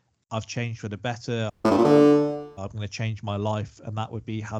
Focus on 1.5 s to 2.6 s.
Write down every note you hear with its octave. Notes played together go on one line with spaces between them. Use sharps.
A2
G2
A#2
D3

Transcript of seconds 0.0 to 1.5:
i've changed for the better